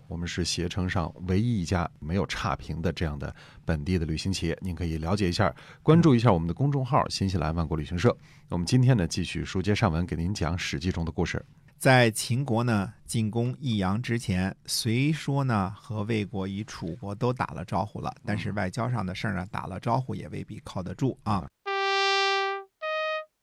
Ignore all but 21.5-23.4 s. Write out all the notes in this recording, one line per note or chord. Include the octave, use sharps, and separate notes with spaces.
G4
D#5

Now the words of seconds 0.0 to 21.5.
我们是携程上唯一一家没有差评的这样的本地的旅行企业。您可以了解一下，关注一下我们的公众号“新西兰万国旅行社”。我们今天呢，继续书接上文，给您讲《史记》中的故事。在秦国呢进攻益阳之前，虽说呢和魏国与楚国都打了招呼了，但是外交上的事儿呢打了招呼也未必靠得住啊。